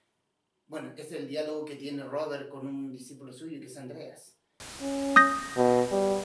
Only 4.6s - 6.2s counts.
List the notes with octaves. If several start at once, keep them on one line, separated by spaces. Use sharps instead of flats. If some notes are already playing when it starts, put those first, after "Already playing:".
C#4
D#6 G6 A#6
B2
G3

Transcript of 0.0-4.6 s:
Bueno, es el diálogo que tiene Robert con un discípulo suyo que es Andreas.